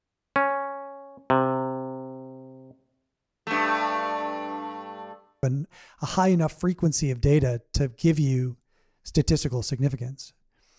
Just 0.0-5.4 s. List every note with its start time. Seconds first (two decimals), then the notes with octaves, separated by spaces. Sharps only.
0.36 C#4
1.30 C3
3.47 G2 A3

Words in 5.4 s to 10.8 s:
an, a high enough frequency of data to give you statistical significance.